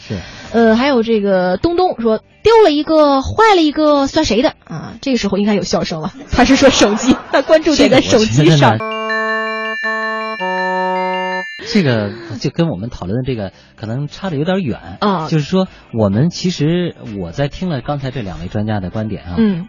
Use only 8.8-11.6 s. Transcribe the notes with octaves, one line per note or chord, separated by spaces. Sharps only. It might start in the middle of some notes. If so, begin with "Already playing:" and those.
Already playing: A3 D7
F7
A6
A6
D7
F7
A3 A6
A6
D7
F#3 F7
A6
A6
C7
F7
A6